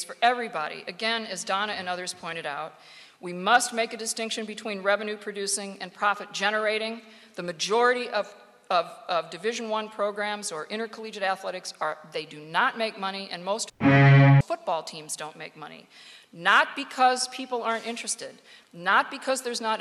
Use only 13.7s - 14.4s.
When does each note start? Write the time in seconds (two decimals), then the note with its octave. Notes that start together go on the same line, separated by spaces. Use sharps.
13.81 C#3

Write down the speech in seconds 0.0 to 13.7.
for everybody. Again, as Donna and others pointed out, we must make a distinction between revenue producing and profit generating. The majority of, of, of Division One programs or intercollegiate athletics are they do not make money, and most